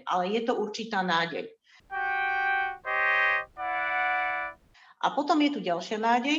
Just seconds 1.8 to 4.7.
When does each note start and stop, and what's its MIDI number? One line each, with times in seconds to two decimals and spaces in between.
1.93 2.75 66
1.93 2.75 67
1.93 2.75 79
2.86 3.40 67
2.86 3.40 72
2.86 3.40 73
2.86 3.40 75
3.59 4.50 64
3.59 4.50 74
3.59 4.50 78